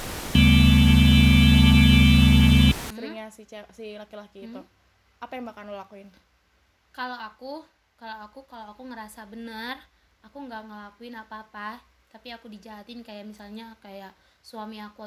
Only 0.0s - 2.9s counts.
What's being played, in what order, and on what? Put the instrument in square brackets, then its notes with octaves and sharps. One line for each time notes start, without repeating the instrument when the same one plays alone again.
[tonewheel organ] D2 C#3 G3 A3 B3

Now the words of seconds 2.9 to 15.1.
istrinya si si laki-laki hmm. itu, apa yang bakal lo lakuin? Kalau aku, kalau aku, kalau aku ngerasa benar, aku nggak ngelakuin apa-apa tapi aku dijahatin kayak misalnya kayak suami aku